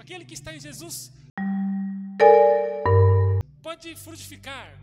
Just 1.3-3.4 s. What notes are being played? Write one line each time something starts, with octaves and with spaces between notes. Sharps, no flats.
G3
A4 A#4 D5 G#5
G2 A#4